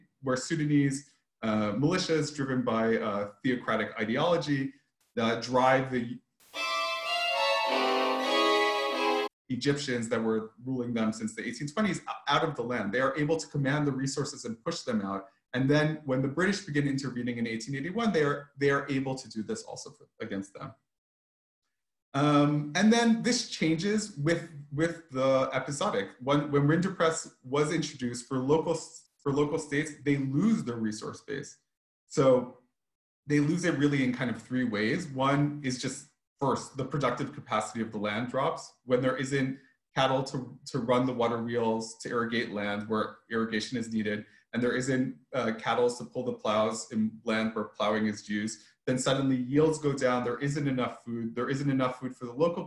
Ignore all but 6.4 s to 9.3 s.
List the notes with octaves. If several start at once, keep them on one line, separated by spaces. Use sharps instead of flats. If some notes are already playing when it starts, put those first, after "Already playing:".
E5 C6 D6
E5 F5
C#5 E5 A5 A#5
A3 C4 D#4 F#4 G4 B4
E4 G#4 C#5 D#5 C#6 B6
C4 E4 G#4 C5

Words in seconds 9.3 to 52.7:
Egyptians that were ruling them since the 1820s out of the land. They are able to command the resources and push them out. And then when the British begin intervening in 1881, they are, they are able to do this also for, against them. Um, and then this changes with, with the epizootic. When, when Rinderpest was introduced for local, for local states, they lose their resource base. So they lose it really in kind of three ways. One is just first, the productive capacity of the land drops when there isn't cattle to, to run the water wheels to irrigate land where irrigation is needed, and there isn't uh, cattle to pull the plows in land where plowing is used, then suddenly yields go down, there isn't enough food, there isn't enough food for the local